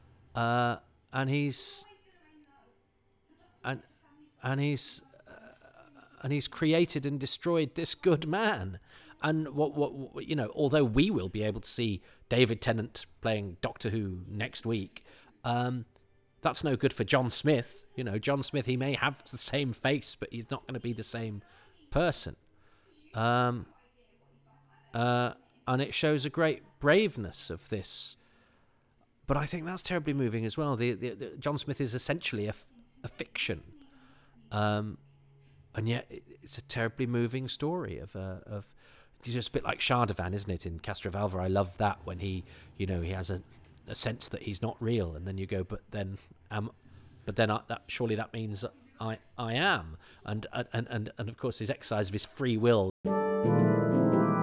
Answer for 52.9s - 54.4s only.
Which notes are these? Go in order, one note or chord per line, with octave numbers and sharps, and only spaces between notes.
G3 A4 D5
A#2 D#3 G#3 F4 B4 D5
F3 A#3 E4
G3 G#3 C4 D#4 E4
E3 G4 B4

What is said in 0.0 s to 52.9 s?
uh, and he's and he's and he's created and destroyed this good man. And what, what, you know, although we will be able to see David Tennant playing Doctor Who next week, um, that's no good for John Smith. You know, John Smith, he may have the same face, but he's not going to be the same person. Um, uh, and it shows a great braveness of this. But I think that's terribly moving as well. The, the, the John Smith is essentially a, f- a fiction, um, and yet it's a terribly moving story of uh, of it's just a bit like Shardovan, isn't it? In Castrovalva, I love that when he, you know, he has a, a sense that he's not real, and then you go, but then, um, but then I, that surely that means I I am, and and and and of course his exercise of his free will